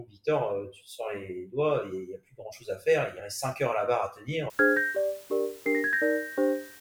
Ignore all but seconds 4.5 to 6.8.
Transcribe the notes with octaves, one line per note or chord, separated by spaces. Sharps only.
D4 G#4 C5 F6 G#6
G6 A#6
G4 D5
D4 G4 A#4 D5
D4 G4 A#4 C7
A#6
G#6
G6 A#6
D#4 A#4 D5
D4 G4 C5